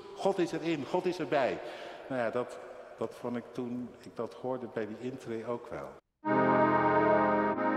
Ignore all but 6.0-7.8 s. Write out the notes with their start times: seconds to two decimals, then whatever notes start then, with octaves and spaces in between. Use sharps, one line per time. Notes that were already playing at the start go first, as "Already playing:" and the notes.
6.25 F2 C3 G#3 D#4
7.52 A#2 G#3 C4 D#4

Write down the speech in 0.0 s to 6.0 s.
God is erin, God is erbij. Nou ja, dat, dat vond ik toen ik dat hoorde bij die intree ook wel.